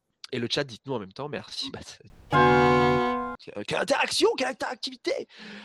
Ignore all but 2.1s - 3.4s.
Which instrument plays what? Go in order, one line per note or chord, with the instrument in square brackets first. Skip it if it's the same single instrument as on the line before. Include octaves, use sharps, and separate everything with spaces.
[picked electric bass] F1 B1 D3 [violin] B3 [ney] F#4 [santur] C5 F5 G#5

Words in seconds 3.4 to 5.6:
quelle interaction, quelle interactivité